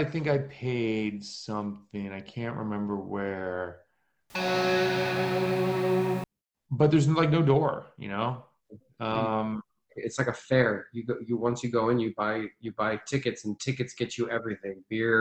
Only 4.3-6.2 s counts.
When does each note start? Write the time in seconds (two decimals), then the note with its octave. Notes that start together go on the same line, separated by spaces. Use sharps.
4.35 C2 F#3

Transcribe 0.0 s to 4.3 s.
think I paid something. I can't remember where,